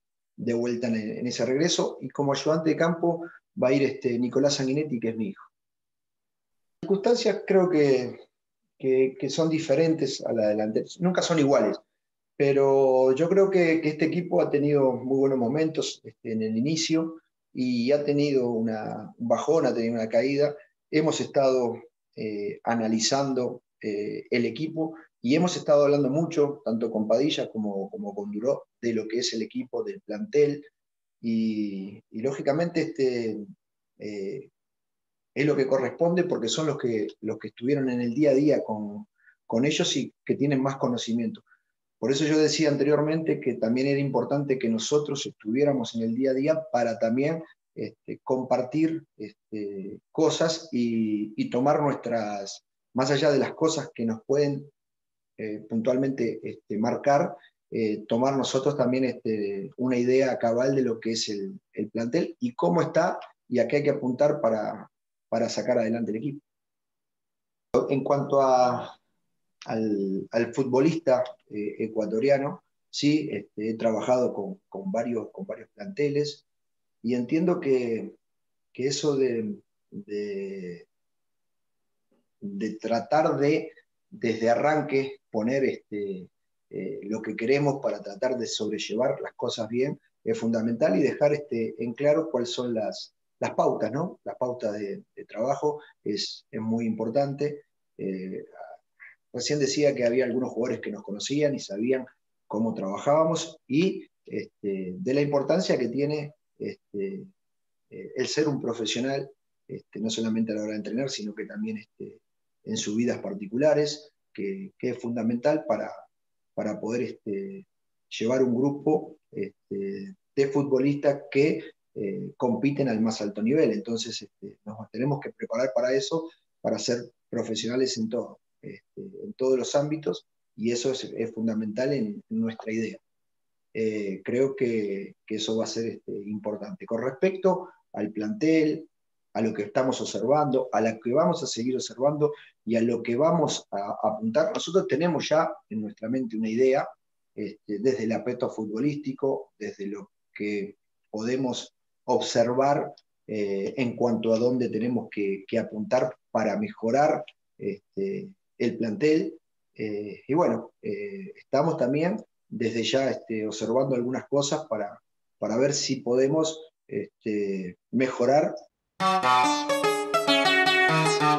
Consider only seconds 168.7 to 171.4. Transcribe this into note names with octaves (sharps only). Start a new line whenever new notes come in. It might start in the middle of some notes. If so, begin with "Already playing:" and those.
F#3
B2
D4
C#5
G#4
E5
C#4
F#4
F#4
D#3
G#4
D3